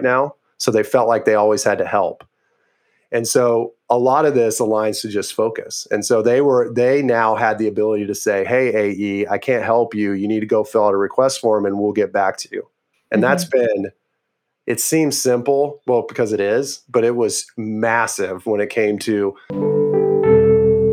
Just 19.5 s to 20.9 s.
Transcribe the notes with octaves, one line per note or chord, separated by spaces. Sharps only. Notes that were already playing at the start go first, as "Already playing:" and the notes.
Already playing: D3 G3 B3 D4 B4
A4
G4
E2 B2 G3 C4 A4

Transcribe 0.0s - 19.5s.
now. So they felt like they always had to help. And so a lot of this aligns to just focus. And so they were they now had the ability to say, "Hey AE, I can't help you. You need to go fill out a request form and we'll get back to you." And mm-hmm. that's been it seems simple, well because it is, but it was massive when it came to